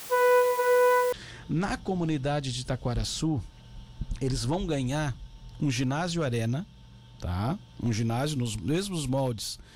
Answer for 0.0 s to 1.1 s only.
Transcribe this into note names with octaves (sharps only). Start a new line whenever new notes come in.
B4
B4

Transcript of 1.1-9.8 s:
Na comunidade de Itaquaraçu, eles vão ganhar um ginásio arena, tá? Um ginásio nos mesmos moldes